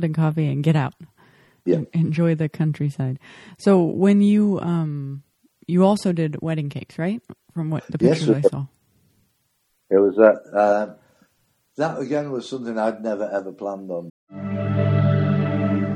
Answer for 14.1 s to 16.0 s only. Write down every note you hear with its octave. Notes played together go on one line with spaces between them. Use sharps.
G#2 D3 G3 D4 E5